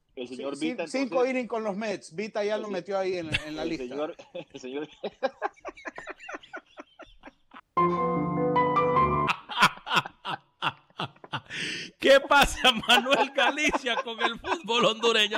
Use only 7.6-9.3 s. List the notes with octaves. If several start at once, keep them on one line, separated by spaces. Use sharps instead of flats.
F3 C6
B3
D3
B3
B3 B5
B3 D6
D2 C6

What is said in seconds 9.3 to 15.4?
¿Qué pasa, Manuel Galicia, con el fútbol hondureño?